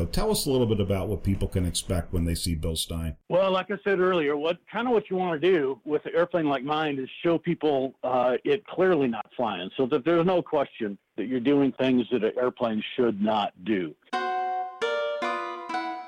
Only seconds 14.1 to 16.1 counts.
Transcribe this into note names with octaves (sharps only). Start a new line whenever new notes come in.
F#4 C5 F#5
A#4 D5
F4 B4 D6 D#6
E4 F#5